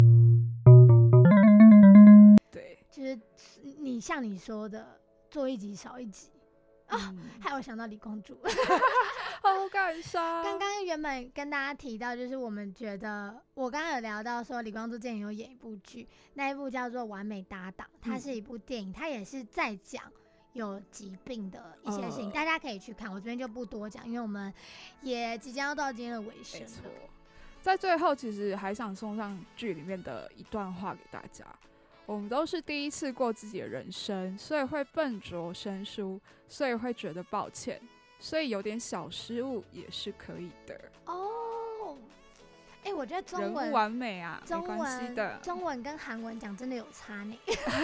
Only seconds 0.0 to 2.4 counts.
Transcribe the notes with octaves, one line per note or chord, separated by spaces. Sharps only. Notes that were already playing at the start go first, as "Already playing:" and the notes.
Already playing: A#2
B2
A#2
B2
F3
G#3
G3
A3
G#3
A3
G#3
G3
G#3
G#3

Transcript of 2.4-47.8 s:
对，就是你像你说的，做一集少一集啊，还有想到李公主，好感伤。刚刚原本跟大家提到，就是我们觉得，我刚刚有聊到说，李光洙之前有演一部剧，那一部叫做《完美搭档》，它是一部电影，它也是在讲。有疾病的一些事情，大家可以去看。我这边就不多讲，因为我们也即将要到今天的尾声了。在最后，其实还想送上剧里面的一段话给大家：我们都是第一次过自己的人生，所以会笨拙生疏，所以会觉得抱歉，所以有点小失误也是可以的。哦。哎，我觉得中文完美啊，中文的中文跟韩文讲真的有差呢。